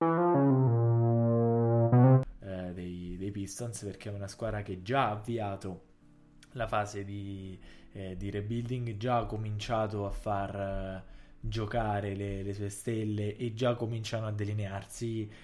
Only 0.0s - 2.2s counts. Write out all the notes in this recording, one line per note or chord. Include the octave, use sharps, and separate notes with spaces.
E3
F3
C#3
C3
A#2
B2
C3